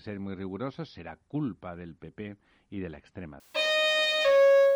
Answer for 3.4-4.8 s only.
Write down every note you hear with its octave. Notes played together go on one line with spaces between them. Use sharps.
D#5
C#5